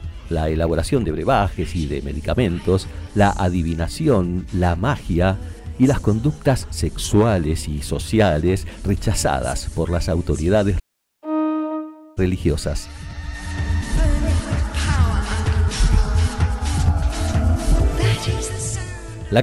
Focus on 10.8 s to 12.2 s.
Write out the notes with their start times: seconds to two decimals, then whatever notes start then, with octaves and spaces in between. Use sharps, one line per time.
11.25 D#4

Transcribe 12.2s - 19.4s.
religiosas. La